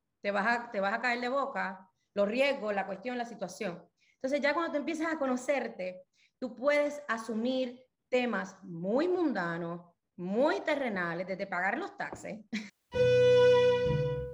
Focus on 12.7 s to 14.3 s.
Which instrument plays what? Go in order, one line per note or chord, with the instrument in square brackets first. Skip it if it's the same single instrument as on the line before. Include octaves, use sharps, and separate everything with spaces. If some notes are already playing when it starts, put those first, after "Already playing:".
[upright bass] F#2 B2 [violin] B4
[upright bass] C2 D3